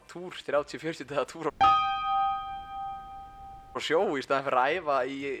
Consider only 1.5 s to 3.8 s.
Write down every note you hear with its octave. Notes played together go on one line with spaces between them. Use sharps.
G5 D#6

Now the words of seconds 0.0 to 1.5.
á túr 30-40 daga túr